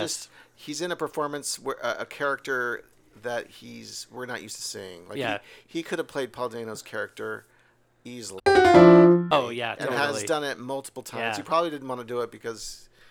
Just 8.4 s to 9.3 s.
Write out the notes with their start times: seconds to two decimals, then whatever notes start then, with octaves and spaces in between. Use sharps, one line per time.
8.46 G4
8.55 F#4
8.65 F4
8.74 F3 D4 E4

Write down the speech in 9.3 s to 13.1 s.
Oh, yeah, and has done it multiple times. Yeah. He probably didn't want to do it because